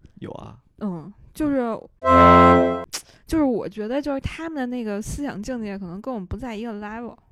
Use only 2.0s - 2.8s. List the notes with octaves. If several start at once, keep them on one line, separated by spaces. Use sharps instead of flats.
F2 C5 E5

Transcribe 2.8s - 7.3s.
就是我觉得就是他们的那个思想境界可能跟我们不在一个 level。